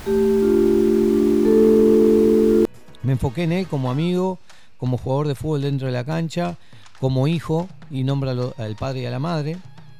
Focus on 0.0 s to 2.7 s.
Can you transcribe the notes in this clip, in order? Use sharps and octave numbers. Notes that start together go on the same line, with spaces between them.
A3 G4
D4 F4
A3
D4 F4
A3 A4
D4 F4
A3
F4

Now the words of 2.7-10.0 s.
Me enfoqué en él como amigo, como jugador de fútbol dentro de la cancha, como hijo, y nombra al padre y a la madre.